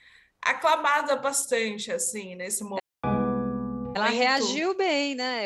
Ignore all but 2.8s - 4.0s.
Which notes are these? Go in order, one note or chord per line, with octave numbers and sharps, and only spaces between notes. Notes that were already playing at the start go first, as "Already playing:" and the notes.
C2 G#3 B3 B4 G#5 D6